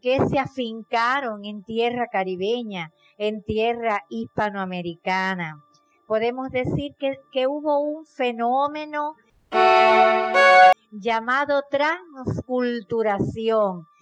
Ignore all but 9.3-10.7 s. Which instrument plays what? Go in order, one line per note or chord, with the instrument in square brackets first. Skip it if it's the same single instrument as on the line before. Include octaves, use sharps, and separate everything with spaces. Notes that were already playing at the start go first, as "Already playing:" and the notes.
[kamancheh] A3 F#4
[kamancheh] C#5 [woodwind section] F#5